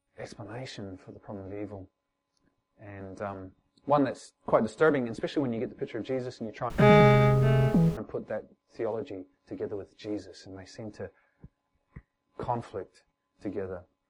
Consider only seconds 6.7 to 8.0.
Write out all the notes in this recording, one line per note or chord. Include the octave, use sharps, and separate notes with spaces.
C3 G#3
D3
C3
A3
E3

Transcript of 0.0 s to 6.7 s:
explanation for the problem of evil. And um, one that's quite disturbing, especially when you get the picture of Jesus and you try